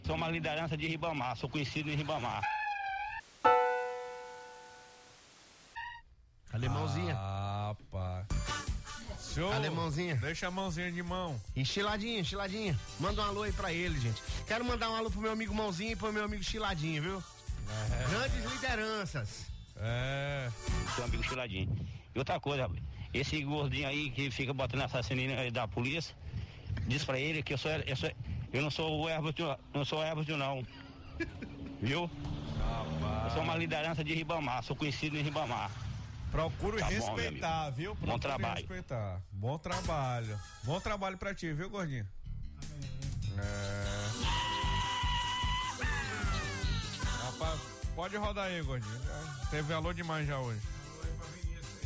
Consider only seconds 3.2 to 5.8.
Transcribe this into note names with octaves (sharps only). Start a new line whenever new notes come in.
B4 F#5 A5 E6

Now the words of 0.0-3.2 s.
Sou uma liderança de Ribamar, sou conhecido em Ribamar.